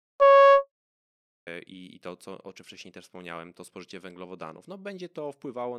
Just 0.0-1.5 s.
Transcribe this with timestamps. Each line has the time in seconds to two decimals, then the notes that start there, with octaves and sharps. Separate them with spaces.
0.21 C#5